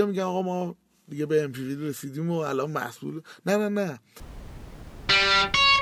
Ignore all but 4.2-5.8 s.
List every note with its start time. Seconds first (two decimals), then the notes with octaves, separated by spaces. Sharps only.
5.10 G3
5.54 C#5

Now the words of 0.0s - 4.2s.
میگن آقا ما دیگه به امپیوی رسیدیم و الان محصول نه نه نه.